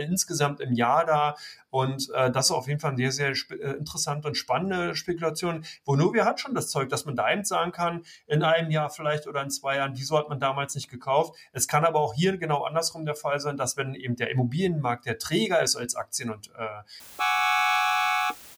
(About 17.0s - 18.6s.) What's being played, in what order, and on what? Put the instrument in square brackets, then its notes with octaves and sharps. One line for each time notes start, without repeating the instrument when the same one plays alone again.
[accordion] F#5 G#5 C#6 D6 E6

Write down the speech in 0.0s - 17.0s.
insgesamt im Jahr dar und äh, das ist auf jeden Fall eine sehr, sehr äh, interessante und spannende Spekulation. Vonovia hat schon das Zeug, dass man da eben sagen kann, in einem Jahr vielleicht oder in zwei Jahren, wieso hat man damals nicht gekauft. Es kann aber auch hier genau andersrum der Fall sein, dass wenn eben der Immobilienmarkt der Träger ist als Aktien- und äh,